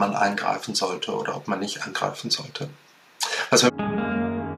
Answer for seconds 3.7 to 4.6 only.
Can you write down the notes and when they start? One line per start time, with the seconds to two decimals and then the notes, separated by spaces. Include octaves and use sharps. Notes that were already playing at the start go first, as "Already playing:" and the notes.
Already playing: F#2 D#3 A#3 C#4 G#4
3.79 G#3
3.98 F#2 A#3
4.36 D#3 A#3 C#4 G#4